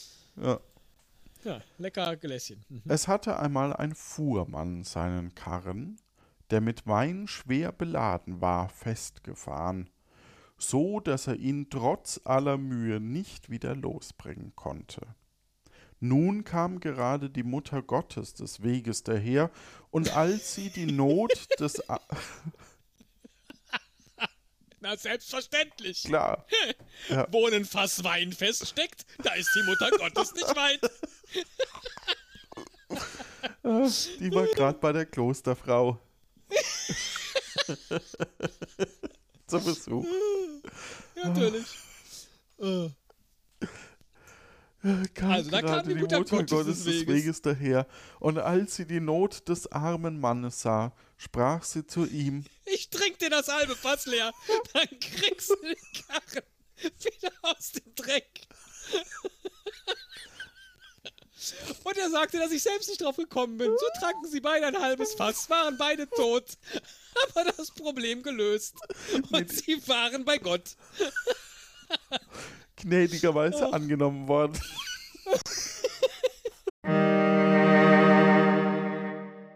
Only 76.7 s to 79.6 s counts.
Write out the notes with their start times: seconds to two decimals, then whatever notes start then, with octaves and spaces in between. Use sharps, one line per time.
76.86 D#3 G3